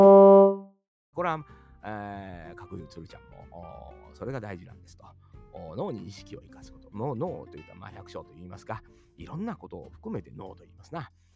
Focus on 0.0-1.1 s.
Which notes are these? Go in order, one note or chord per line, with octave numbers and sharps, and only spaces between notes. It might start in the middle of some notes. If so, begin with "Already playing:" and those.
Already playing: G3